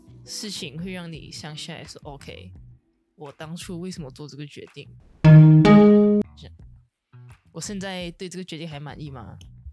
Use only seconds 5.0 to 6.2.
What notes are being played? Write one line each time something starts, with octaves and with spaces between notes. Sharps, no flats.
D#3
G#3